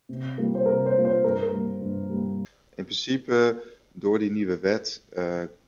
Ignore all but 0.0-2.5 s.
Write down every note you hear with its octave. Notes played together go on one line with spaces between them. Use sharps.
C3
G3 A#3 F4
C5
C3 A#4
C5
G3 A#3 F4
C5
G2 A#4
A#4
G3 A#3
G2
G3 A#3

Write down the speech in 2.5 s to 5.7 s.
in principe, door die nieuwe wet uh,